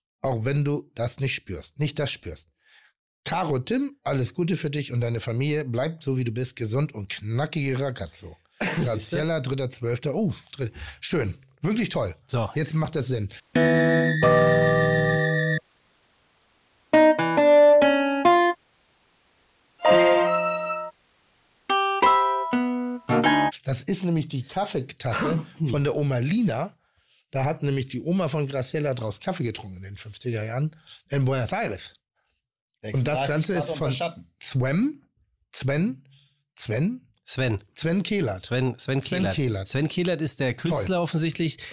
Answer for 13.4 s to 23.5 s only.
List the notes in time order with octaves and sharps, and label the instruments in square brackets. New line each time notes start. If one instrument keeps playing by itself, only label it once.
[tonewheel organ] D#3 A6 A#6 [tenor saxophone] E3 [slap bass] B3
[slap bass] A#1 [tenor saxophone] G4 [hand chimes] B4 D#5 D6
[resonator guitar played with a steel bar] D#4
E3
D4
C#4
F4
[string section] F3 C5 F5 [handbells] D#5 A#5
[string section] E6
[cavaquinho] G4
[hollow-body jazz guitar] G4 C5 [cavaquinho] E5 B5
[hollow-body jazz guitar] B3
B2 D3 A#3
[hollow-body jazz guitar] D2 D4 B5 [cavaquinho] D#4 G#5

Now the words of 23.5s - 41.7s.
Das ist nämlich die Kaffeetasse von der Oma Lina. Da hat nämlich die Oma von Graciela draus Kaffee getrunken in den 50er Jahren in Buenos Aires. Und das 36 Ganze ist von. Sven, Sven, Sven, Sven. Sven Kehlert. Sven, Sven, Sven Kehlert. Kehlert. Sven Kehlert ist der Künstler offensichtlich.